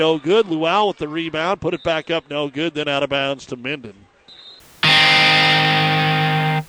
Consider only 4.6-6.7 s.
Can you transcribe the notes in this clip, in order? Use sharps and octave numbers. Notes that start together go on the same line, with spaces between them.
D#3 C4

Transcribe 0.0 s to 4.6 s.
No good. Luwal with the rebound. Put it back up. No good. Then out of bounds to Minden.